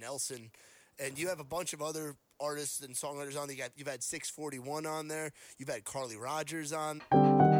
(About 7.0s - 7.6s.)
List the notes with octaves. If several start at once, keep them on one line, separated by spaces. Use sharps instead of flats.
D3 G3 C4 G5
D#3 G3 F#5